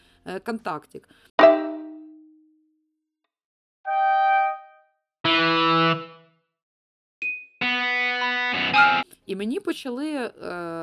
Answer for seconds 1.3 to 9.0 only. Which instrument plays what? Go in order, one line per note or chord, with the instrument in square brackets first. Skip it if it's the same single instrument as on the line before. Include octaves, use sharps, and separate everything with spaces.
[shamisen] D#4 G4 E5
[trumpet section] D#5 G5
[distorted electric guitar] E3
[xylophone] D#7
[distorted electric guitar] B3
[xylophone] B5
[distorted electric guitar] F#2 B3
[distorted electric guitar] E2 C4 [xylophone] G#5 D#6 F6